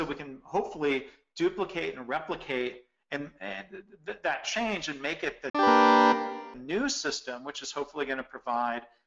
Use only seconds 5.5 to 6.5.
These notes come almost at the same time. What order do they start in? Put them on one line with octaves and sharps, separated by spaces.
D4 G4 B4 A#3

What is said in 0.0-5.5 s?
we can hopefully duplicate and replicate and, and th that change and make it the